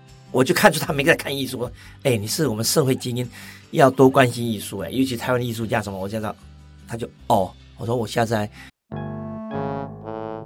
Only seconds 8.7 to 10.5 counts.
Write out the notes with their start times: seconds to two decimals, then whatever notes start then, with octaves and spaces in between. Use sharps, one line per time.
8.92 G1 A3 G#5
9.51 G#1 C#3 G#5
10.03 A2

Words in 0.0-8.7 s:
我就看出他没在看艺术。哎，你是我们社会精英，要多关心艺术。哎，尤其台湾的艺术家什么，我知道。他就哦，我说我下次来